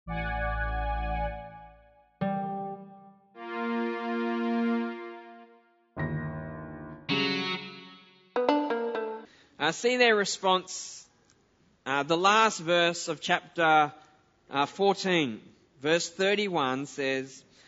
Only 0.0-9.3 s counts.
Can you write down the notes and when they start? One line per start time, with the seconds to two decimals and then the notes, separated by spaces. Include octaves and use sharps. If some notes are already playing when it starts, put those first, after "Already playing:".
0.06 A1 D5 F#5 G#5
2.21 G3
3.34 A#3 F4
5.97 G1 D#2 A#6
7.10 C#3 F#3 G3
8.36 B3
8.49 D4
8.70 A#3
8.95 A3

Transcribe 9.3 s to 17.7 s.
Uh, see their response, uh, the last verse of chapter uh, 14, verse 31 says,